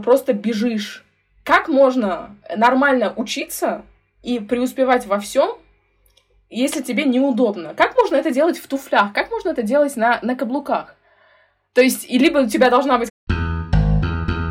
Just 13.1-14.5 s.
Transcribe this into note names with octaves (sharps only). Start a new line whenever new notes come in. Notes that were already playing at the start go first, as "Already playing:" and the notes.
E2
G#1
E2
E2